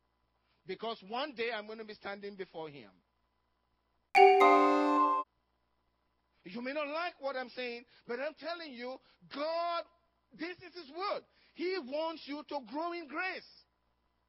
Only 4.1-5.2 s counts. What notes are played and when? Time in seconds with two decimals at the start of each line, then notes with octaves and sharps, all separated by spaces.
4.15 G4 F#5 G5
4.40 D4 C5 F5 D#6 C7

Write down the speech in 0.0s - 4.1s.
Because one day I'm going to be standing before Him.